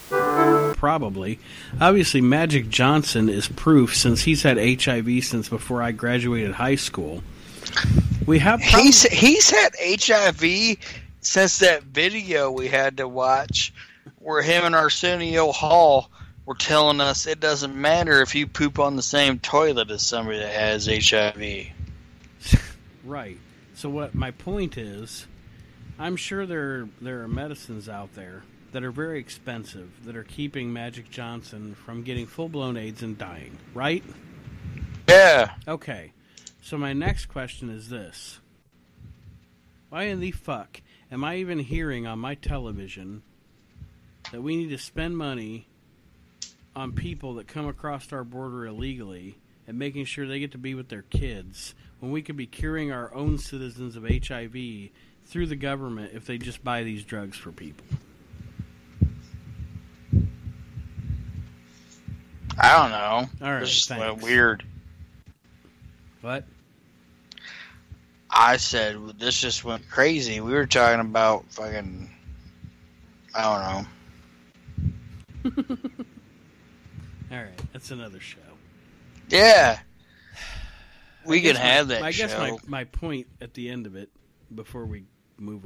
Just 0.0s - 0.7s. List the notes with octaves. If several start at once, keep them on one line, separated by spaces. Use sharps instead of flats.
D3 G4 B4
E4 A4
A3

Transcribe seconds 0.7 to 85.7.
probably. Obviously, Magic Johnson is proof since he's had HIV since before I graduated high school. We have He's he's had HIV since that video we had to watch, where him and Arsenio Hall were telling us it doesn't matter if you poop on the same toilet as somebody that has HIV. right. So what my point is, I'm sure there there are medicines out there that are very expensive that are keeping Magic Johnson from getting full blown AIDS and dying. Right? Yeah. Okay. So my next question is this. Why in the fuck am I even hearing on my television that we need to spend money on people that come across our border illegally and making sure they get to be with their kids when we could be curing our own citizens of HIV through the government if they just buy these drugs for people? I don't know. All right, It's just thanks. weird. What? I said this just went crazy. We were talking about fucking. I don't know. All right, that's another show. Yeah. We can have my, that I show. guess my, my point at the end of it, before we move